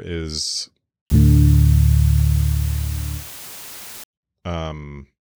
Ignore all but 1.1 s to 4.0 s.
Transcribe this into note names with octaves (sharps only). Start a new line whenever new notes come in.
D2 A2 D3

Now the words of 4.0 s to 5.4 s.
um,